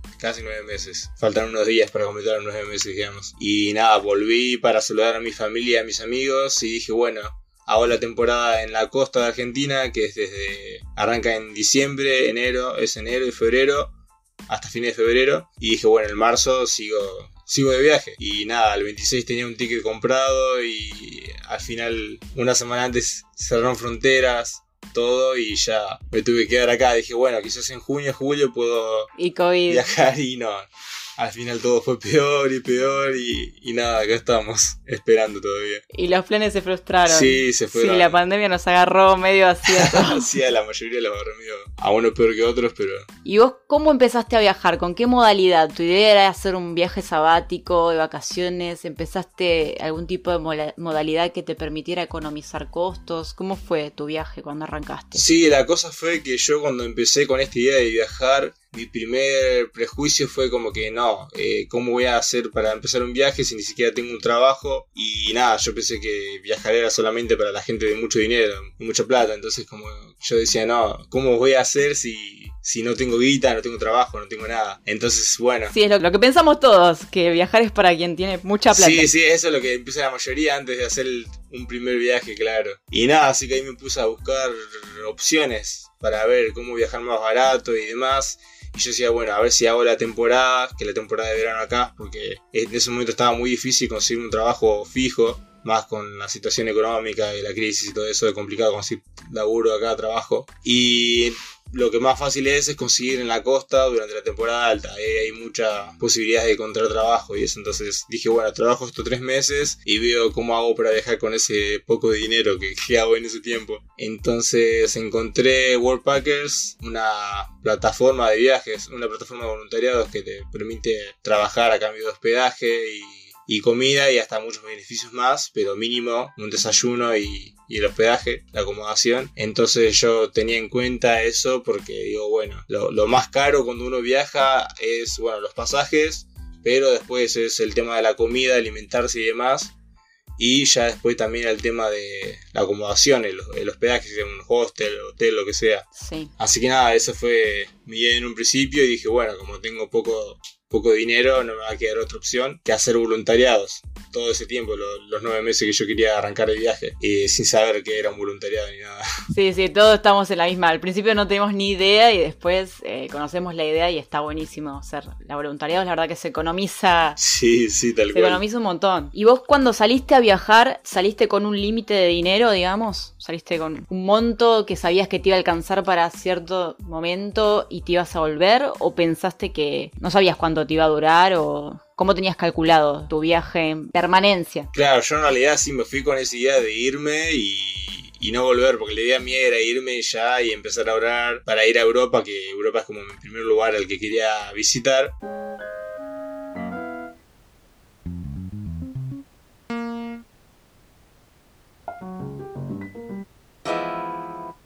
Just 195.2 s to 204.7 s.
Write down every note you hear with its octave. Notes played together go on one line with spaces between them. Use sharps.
G#3 C#5 G5
C5 D#5 F#6 G#6
C#4
F#2 A#3 B6
B3 E4 F5
F2
C#2
F#2
G#2
E2
C4
C3
C#4
A#3
F5
F#3
C#2
G4
F#1
G2
B6
A#3
G3
E3 F3 G#3 B3 E4